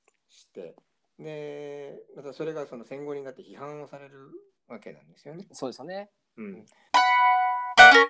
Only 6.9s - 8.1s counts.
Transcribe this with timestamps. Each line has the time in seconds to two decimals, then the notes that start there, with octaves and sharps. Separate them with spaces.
6.94 F#5 B5
7.77 A#3 E4 D5 F#5
7.91 C#4 A#4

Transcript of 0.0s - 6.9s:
してでまたそれがその戦後になって批判をされるわけなんですよね。そうですよね。うん、